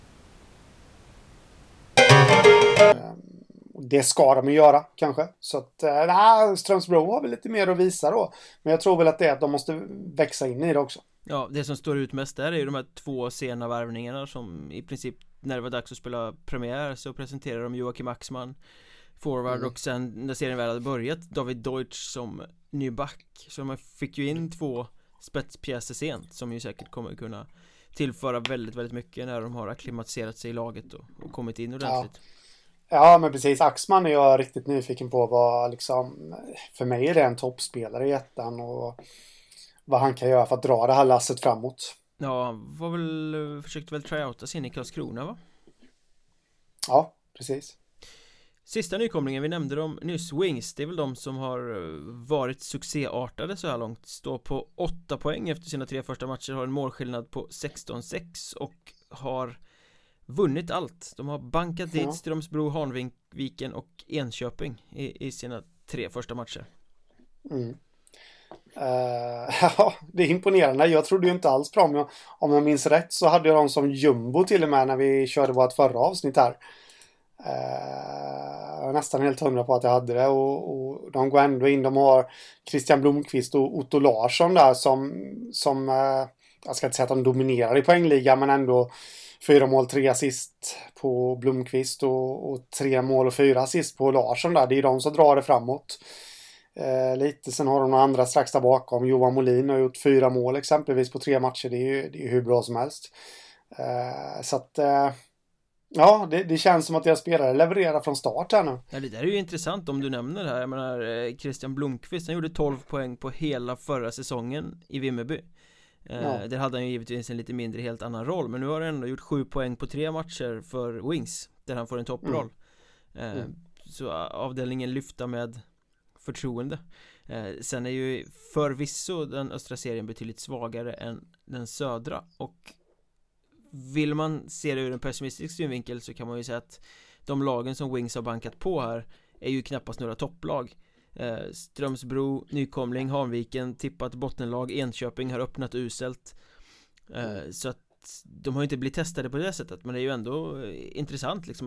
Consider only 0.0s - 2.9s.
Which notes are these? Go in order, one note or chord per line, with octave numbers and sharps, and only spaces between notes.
B4 C5 G5
C#3 G4 F#5
F3 G3 A#4
A#3 G#4 A#4
A#4
F3 G#3